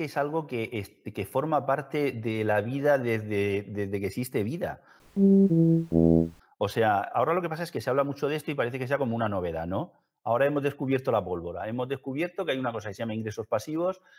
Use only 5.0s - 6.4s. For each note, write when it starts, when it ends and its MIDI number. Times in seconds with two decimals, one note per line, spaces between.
5.17 5.47 55
5.50 5.78 52
5.92 6.20 40